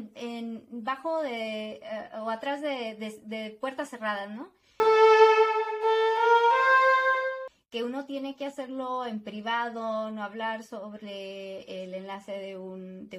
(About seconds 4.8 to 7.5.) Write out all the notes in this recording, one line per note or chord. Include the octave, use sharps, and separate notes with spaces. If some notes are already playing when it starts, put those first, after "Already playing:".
Already playing: A4
A4
A#4
C5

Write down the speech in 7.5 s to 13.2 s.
Que uno tiene que hacerlo en privado, no hablar sobre el enlace de un, de